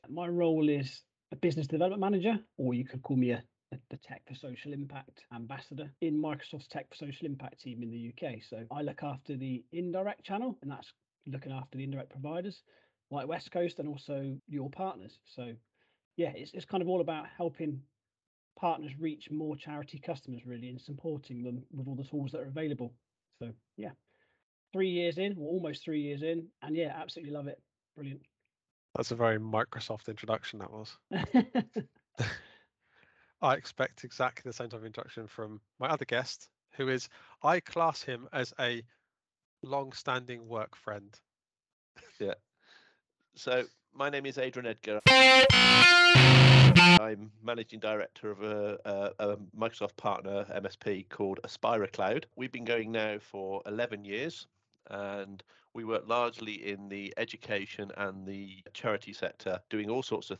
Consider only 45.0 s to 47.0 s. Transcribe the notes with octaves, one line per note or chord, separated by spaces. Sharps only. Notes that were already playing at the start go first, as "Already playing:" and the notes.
C5 G5
B3 C6
F4
C3 F#3
F3 A5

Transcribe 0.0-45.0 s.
My role is a business development manager, or you could call me a the Tech for Social Impact ambassador in Microsoft's Tech for Social Impact team in the UK. So I look after the indirect channel, and that's looking after the indirect providers like Westcoast and also your partners. So yeah, it's it's kind of all about helping partners reach more charity customers really and supporting them with all the tools that are available. So yeah. Three years in, or almost three years in, and yeah, absolutely love it. Brilliant. That's a very Microsoft introduction that was. I expect exactly the same type of introduction from my other guest, who is I class him as a long-standing work friend. Yeah, so my name is Adrian Edgar.